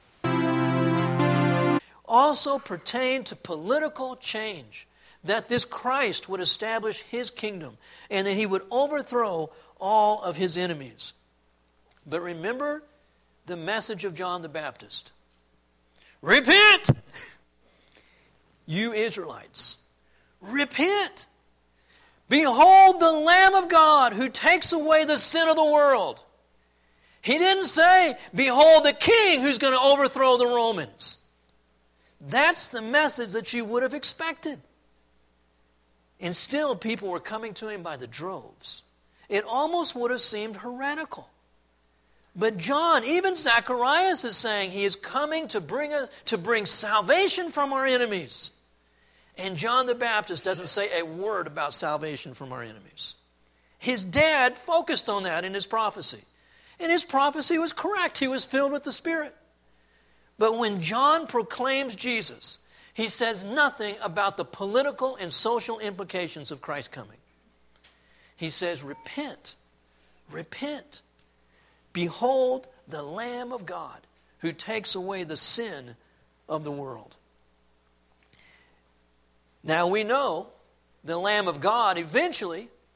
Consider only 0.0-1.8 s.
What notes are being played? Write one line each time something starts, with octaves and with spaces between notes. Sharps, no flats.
C3 F3 E4
C3 F3
C3 F3 E4
D4 F4
C3 F3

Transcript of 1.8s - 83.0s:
also pertain to political change. That this Christ would establish his kingdom and that he would overthrow all of his enemies. But remember the message of John the Baptist Repent! You Israelites, repent! Behold the Lamb of God who takes away the sin of the world. He didn't say, Behold the King who's going to overthrow the Romans. That's the message that you would have expected. And still, people were coming to him by the droves. It almost would have seemed heretical. But John, even Zacharias is saying he is coming to bring us to bring salvation from our enemies. And John the Baptist doesn't say a word about salvation from our enemies. His dad focused on that in his prophecy. And his prophecy was correct. He was filled with the Spirit. But when John proclaims Jesus, he says nothing about the political and social implications of Christ's coming. He says, Repent. Repent. Behold the Lamb of God who takes away the sin of the world. Now we know the Lamb of God eventually